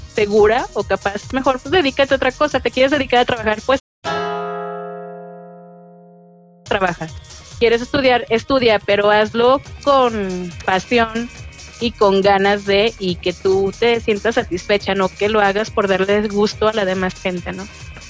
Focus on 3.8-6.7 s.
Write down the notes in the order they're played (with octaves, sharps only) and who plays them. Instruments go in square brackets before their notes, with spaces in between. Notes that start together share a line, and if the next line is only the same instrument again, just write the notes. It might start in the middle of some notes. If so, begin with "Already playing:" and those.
[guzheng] F3 E4 G#4 C#5